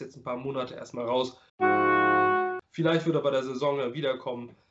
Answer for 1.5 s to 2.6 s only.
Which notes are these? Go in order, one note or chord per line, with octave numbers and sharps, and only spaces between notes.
G#2 F3 F#4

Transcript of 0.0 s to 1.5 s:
jetzt ein paar Monate erstmal raus.